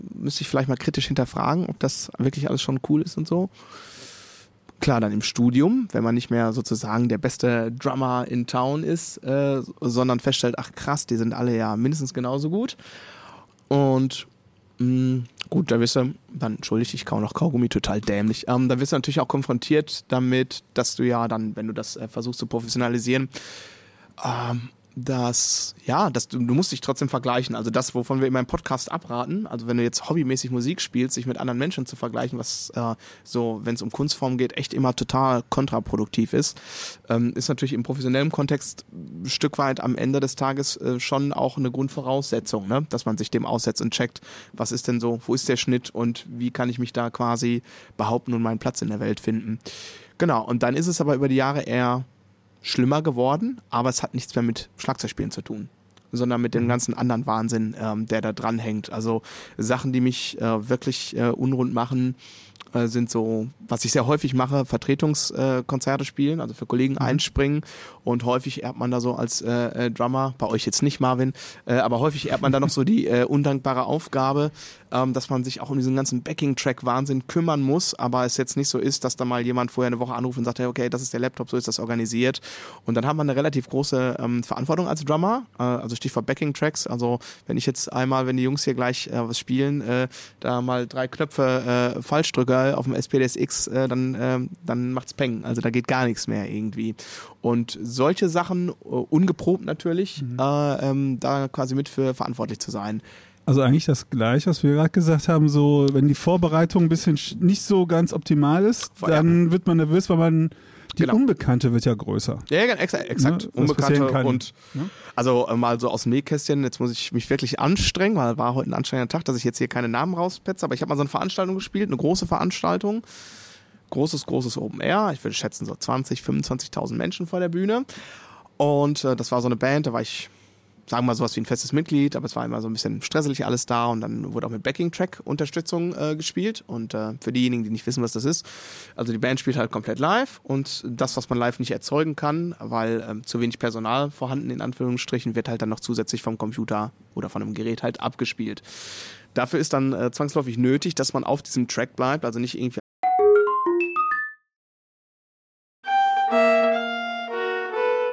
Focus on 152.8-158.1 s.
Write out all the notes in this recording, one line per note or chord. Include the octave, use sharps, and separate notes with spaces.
F#5
G#4
F6
C6
F4
E7
D#6
A6
G5
A#3 E5
F5
F#4 A#4
A4 B4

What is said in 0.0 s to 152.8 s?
müsste ich vielleicht mal kritisch hinterfragen, ob das wirklich alles schon cool ist und so. Klar, dann im Studium, wenn man nicht mehr sozusagen der beste Drummer in Town ist, äh, sondern feststellt, ach krass, die sind alle ja mindestens genauso gut. Und mh, gut, da wirst du, dann entschuldige ich kaum noch Kaugummi, total dämlich. Ähm, da wirst du natürlich auch konfrontiert damit, dass du ja dann, wenn du das äh, versuchst zu professionalisieren, ähm, dass, ja, dass du, du musst dich trotzdem vergleichen. Also das, wovon wir in meinem Podcast abraten, also wenn du jetzt hobbymäßig Musik spielst, sich mit anderen Menschen zu vergleichen, was äh, so, wenn es um Kunstform geht, echt immer total kontraproduktiv ist, ähm, ist natürlich im professionellen Kontext ein Stück weit am Ende des Tages äh, schon auch eine Grundvoraussetzung, ne? dass man sich dem aussetzt und checkt, was ist denn so, wo ist der Schnitt und wie kann ich mich da quasi behaupten und meinen Platz in der Welt finden. Genau, und dann ist es aber über die Jahre eher schlimmer geworden, aber es hat nichts mehr mit Schlagzeugspielen zu tun sondern mit dem ganzen anderen Wahnsinn, ähm, der da dran hängt. Also Sachen, die mich äh, wirklich äh, unrund machen, äh, sind so, was ich sehr häufig mache, Vertretungskonzerte spielen, also für Kollegen mhm. einspringen. Und häufig erbt man da so als äh, äh, Drummer, bei euch jetzt nicht Marvin, äh, aber häufig erbt man da noch so die äh, undankbare Aufgabe, ähm, dass man sich auch um diesen ganzen Backing-Track-Wahnsinn kümmern muss, aber es jetzt nicht so ist, dass da mal jemand vorher eine Woche anruft und sagt, hey, okay, das ist der Laptop, so ist das organisiert. Und dann hat man eine relativ große ähm, Verantwortung als Drummer, äh, also Stichwort Backing-Tracks, also wenn ich jetzt einmal, wenn die Jungs hier gleich äh, was spielen, äh, da mal drei Knöpfe äh, falsch drücke, auf dem SPDSX, äh, dann, äh, dann macht's Peng. Also da geht gar nichts mehr irgendwie. Und solche Sachen, äh, ungeprobt natürlich, mhm. äh, ähm, da quasi mit für verantwortlich zu sein. Also eigentlich das Gleiche, was wir gerade gesagt haben, so wenn die Vorbereitung ein bisschen nicht so ganz optimal ist, dann wird man nervös, weil man die genau. Unbekannte wird ja größer. Ja, exakt. exakt. Ne? Unbekannte und ne? also äh, mal so aus dem Nähkästchen, jetzt muss ich mich wirklich anstrengen, weil war heute ein anstrengender Tag, dass ich jetzt hier keine Namen rauspetze, aber ich habe mal so eine Veranstaltung gespielt, eine große Veranstaltung. Großes, großes Open Air. Ich würde schätzen so 20, 25.000 Menschen vor der Bühne. Und äh, das war so eine Band, da war ich sagen wir mal sowas wie ein festes Mitglied, aber es war immer so ein bisschen stresselig alles da und dann wurde auch mit Backing-Track-Unterstützung äh, gespielt und äh, für diejenigen, die nicht wissen, was das ist, also die Band spielt halt komplett live und das, was man live nicht erzeugen kann, weil ähm, zu wenig Personal vorhanden in Anführungsstrichen, wird halt dann noch zusätzlich vom Computer oder von einem Gerät halt abgespielt. Dafür ist dann äh, zwangsläufig nötig, dass man auf diesem Track bleibt, also nicht irgendwie